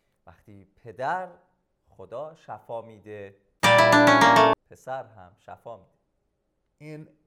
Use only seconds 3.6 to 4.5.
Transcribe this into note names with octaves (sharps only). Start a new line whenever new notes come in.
A#2 G3 D5
E4
D4
C#4
A#3
A3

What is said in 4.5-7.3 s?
پسر هم شفا میده In